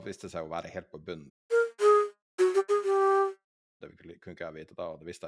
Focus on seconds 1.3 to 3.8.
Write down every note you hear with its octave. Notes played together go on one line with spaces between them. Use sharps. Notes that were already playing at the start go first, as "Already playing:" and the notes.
A#4
G#4
F#4
G4
G#4
G4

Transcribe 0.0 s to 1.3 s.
viste det seg å være helt på bunnen,